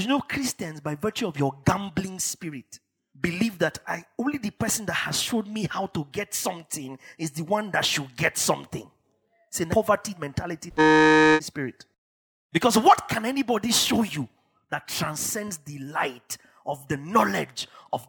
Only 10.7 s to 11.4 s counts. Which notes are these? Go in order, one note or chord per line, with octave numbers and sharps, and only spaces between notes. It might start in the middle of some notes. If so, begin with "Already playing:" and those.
D#3